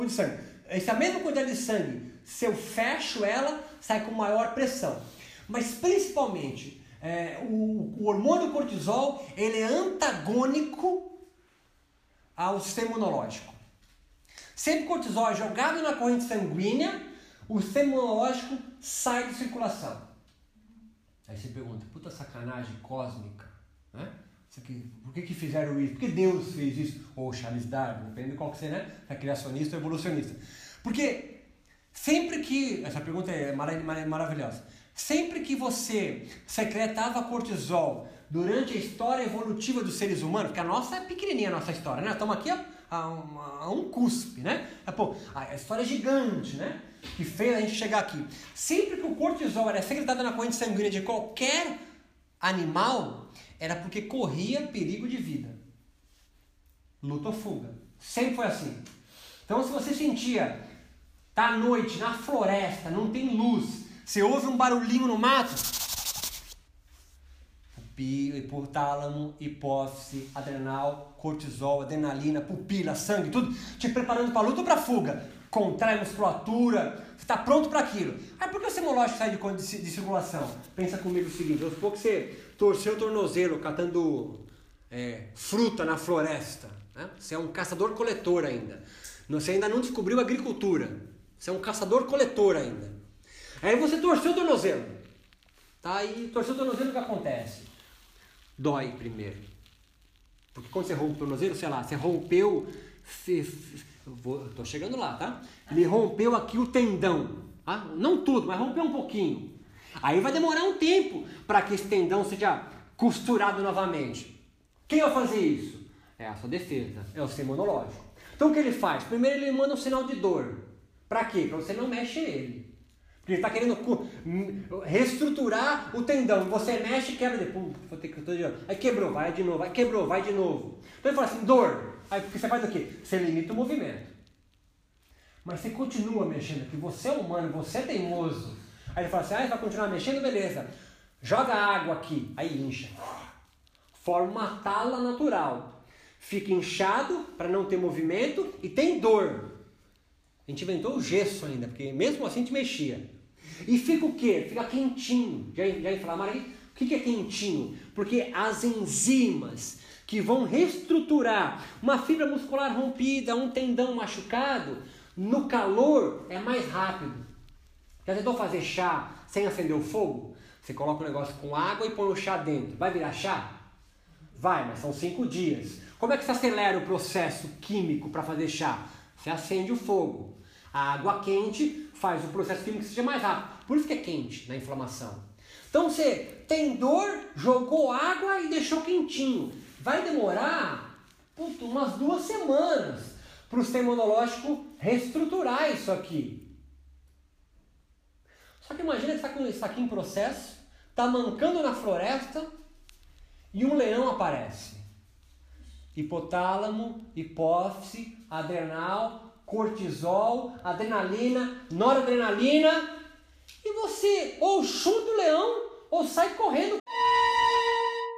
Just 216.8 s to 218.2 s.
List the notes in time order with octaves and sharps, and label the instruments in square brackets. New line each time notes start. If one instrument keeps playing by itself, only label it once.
[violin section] A#4 A#5 B5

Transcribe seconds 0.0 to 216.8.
de sangue. Essa mesma quantidade de sangue, se eu fecho ela, sai com maior pressão. Mas principalmente, é, o, o hormônio cortisol, ele é antagônico ao sistema imunológico. Sempre cortisol é jogado na corrente sanguínea, o sistema sai de circulação. Aí você pergunta, puta sacanagem cósmica, né? Por que, que fizeram isso? Por que Deus fez isso? Ou Charles Darwin, depende de qual que você né? É criacionista ou evolucionista. Porque sempre que. Essa pergunta é maravilhosa. Sempre que você secretava cortisol durante a história evolutiva dos seres humanos, porque a nossa é pequenininha a nossa história, né? Estamos aqui a, um, a um cuspe, né? É, pô, a história é gigante, né? Que fez a gente chegar aqui. Sempre que o cortisol era secretado na corrente sanguínea de qualquer animal, era porque corria perigo de vida. Luta ou fuga. Sempre foi assim. Então, se você sentia, tá à noite, na floresta, não tem luz, você ouve um barulhinho no mato, hipotálamo, hipófise, adrenal, cortisol, adrenalina, pupila, sangue, tudo te preparando para luta ou para fuga. Contrai musculatura, está pronto para aquilo. Aí por que o semológico sai de, de, de, circulação? Pensa comigo o seguinte: vamos supor que você torceu o tornozelo catando é, fruta na floresta. Né? Você é um caçador-coletor ainda. Você ainda não descobriu agricultura. Você é um caçador-coletor ainda. Aí você torceu o tornozelo. Tá? E torceu o tornozelo, o que acontece? Dói primeiro. Porque quando você rompe o tornozelo, sei lá, você rompeu. Tô chegando lá, tá? Ele rompeu aqui o tendão. Tá? Não tudo, mas rompeu um pouquinho. Aí vai demorar um tempo para que esse tendão seja costurado novamente. Quem vai fazer isso? É a sua defesa, é o seu imunológico. Então o que ele faz? Primeiro ele manda um sinal de dor. Para quê? Para você não mexe nele. Porque ele está querendo reestruturar o tendão. Você mexe e quebra depois. Vou ter que Aí quebrou, vai de novo. Aí quebrou, vai de novo. Então ele fala assim, dor. Aí você faz o quê? Você limita o movimento. Mas você continua mexendo, porque você é humano, você é teimoso. Aí ele fala assim, ah, vai continuar mexendo, beleza. Joga água aqui. Aí incha. Forma uma tala natural. Fica inchado para não ter movimento e tem dor. A gente inventou o gesso ainda, porque mesmo assim a gente mexia. E fica o quê? Fica quentinho. Já, já inflamaram aí? O que, que é quentinho? Porque as enzimas que vão reestruturar uma fibra muscular rompida, um tendão machucado, no calor é mais rápido. Já tentou fazer chá sem acender o fogo? Você coloca o negócio com água e põe o chá dentro. Vai virar chá? Vai, mas são cinco dias. Como é que se acelera o processo químico para fazer chá? Você acende o fogo. A água quente faz o processo químico seja mais rápido. Por isso que é quente na inflamação. Então você tem dor, jogou água e deixou quentinho. Vai demorar puto, umas duas semanas para o sistema imunológico reestruturar isso aqui. Só que imagina que está com isso aqui em processo, está mancando na floresta e um leão aparece. Hipotálamo, hipófise, adrenal, cortisol, adrenalina, noradrenalina. E você ou chuta o leão ou sai correndo